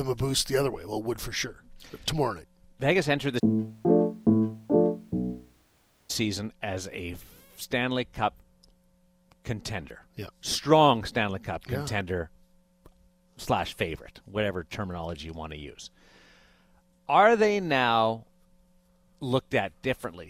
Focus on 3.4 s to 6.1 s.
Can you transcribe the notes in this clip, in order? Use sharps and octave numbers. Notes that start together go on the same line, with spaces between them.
A2
F3 A3 D4
A2
F3 A3 D4
B1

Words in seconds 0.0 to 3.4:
them a boost the other way. Well, it would for sure. Tomorrow night. Vegas entered the